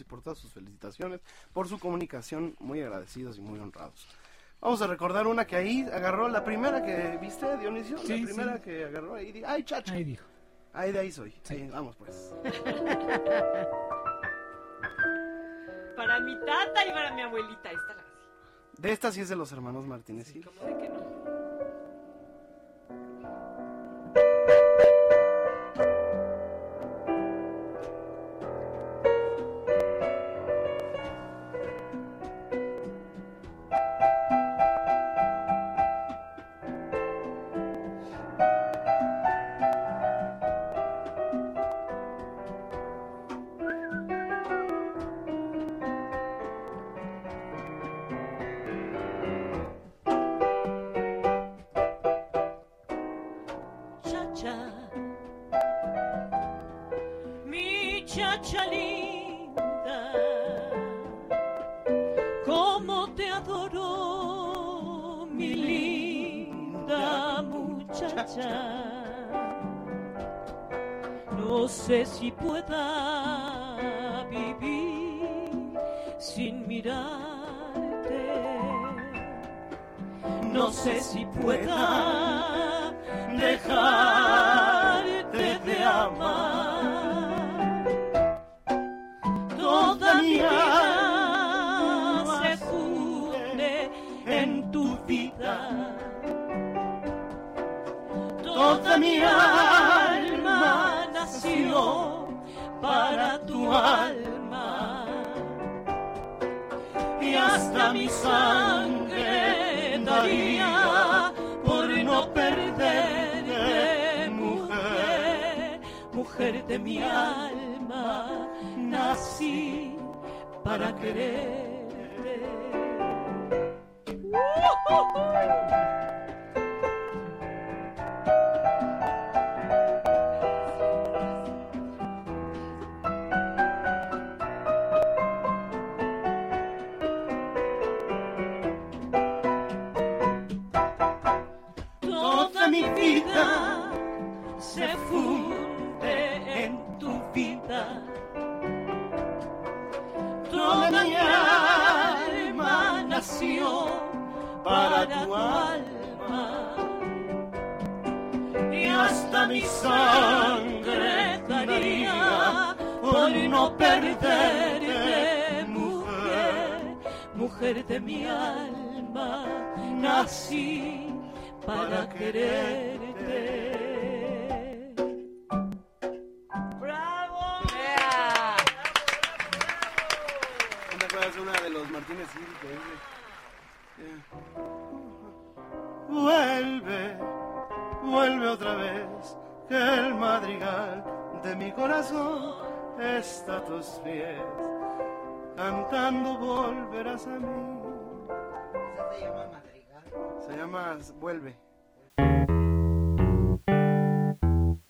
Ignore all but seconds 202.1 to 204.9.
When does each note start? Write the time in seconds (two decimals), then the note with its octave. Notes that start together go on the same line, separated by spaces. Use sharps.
202.18 D#2 C#3
202.49 E2
203.18 A#1 F#2
203.68 D3 G3
204.43 E2